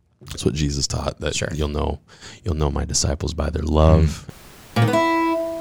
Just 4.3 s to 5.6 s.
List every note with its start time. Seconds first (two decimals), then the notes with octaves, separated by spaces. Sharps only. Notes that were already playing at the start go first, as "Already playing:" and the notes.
4.76 A#2
4.82 D#3
4.87 B3
4.93 E4